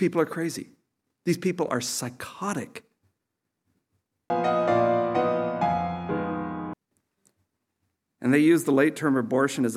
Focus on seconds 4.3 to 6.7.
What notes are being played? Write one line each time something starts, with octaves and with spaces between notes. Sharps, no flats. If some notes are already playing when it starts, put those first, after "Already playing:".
Already playing: A#2 F3 B3 F5 G#5
D#5 F#5
A#2 D5 F5
F3 B3 D#5 F#5
F2 F5 G#5
D#3 G#3 B3